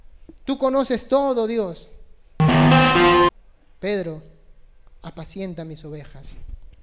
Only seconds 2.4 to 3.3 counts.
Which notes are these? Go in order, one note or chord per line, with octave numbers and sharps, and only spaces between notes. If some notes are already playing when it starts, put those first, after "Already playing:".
Already playing: D#3
B3
C5
F4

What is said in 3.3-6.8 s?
Pedro, apacienta mis ovejas.